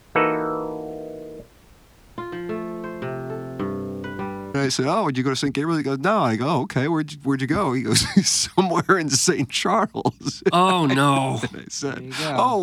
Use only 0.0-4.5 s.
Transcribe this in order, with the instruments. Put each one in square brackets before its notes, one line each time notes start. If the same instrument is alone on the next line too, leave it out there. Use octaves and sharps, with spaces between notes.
[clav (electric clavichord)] E3 A#3 D#4 F#4 A4 B4
[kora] F4
F3
A3
C5
C3
A4
G2
B4
G3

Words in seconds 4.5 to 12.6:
I said, "Oh, would you go to St. Gabriel?" He goes, "No." I go, oh, "Okay, where'd you, where'd you go?" He goes, "Somewhere in St. Charles." Oh no. And I said, "Oh,